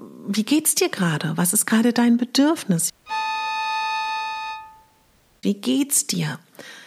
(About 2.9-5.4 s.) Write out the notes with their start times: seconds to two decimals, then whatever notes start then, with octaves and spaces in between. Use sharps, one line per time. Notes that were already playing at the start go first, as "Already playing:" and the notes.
3.08 A5 D#6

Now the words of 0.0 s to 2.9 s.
wie geht's dir gerade? Was ist gerade dein Bedürfnis?